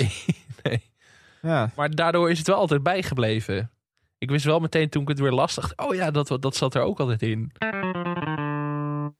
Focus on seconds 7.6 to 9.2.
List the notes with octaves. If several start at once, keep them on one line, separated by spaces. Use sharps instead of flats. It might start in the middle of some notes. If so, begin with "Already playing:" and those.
A3
G3
F#3
F3
F3
F3
D3
D#3
D3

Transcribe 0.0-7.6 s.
Nee, nee. Ja. Maar daardoor is het wel altijd bijgebleven. Ik wist wel meteen toen ik het weer las, dacht ik, oh ja, dat, dat zat er ook altijd in.